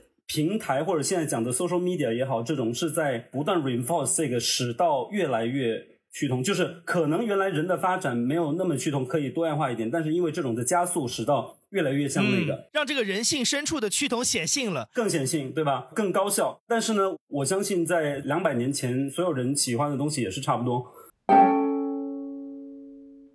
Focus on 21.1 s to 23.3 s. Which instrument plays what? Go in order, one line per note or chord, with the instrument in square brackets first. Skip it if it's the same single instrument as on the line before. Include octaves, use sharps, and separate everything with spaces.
[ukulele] C#4 D4 A4 G5